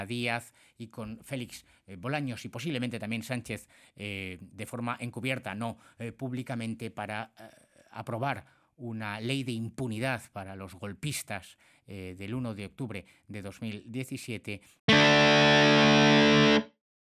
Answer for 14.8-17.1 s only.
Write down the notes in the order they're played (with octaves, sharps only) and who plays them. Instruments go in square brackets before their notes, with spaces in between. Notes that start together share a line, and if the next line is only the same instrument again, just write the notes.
[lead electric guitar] A3 D4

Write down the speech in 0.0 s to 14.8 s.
Díaz y con Félix eh, Bolaños y posiblemente también Sánchez eh, de forma encubierta, no eh, públicamente, para aprobar una ley de impunidad para los golpistas del 1 de octubre de 2017